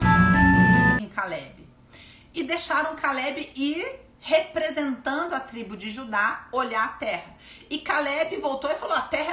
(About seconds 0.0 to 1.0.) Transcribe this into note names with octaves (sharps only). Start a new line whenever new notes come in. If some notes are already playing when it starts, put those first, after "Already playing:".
A#1 F2 B2 E3 E4 A5
F#3
C#2 G2 C#4 A5
B2 F3 A3
B3